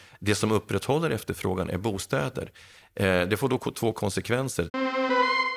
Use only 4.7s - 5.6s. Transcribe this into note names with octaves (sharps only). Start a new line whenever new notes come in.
C4
B4
C6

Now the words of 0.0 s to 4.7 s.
Det som upprätthåller efterfrågan är bostäder. Eh, det får då två konsekvenser.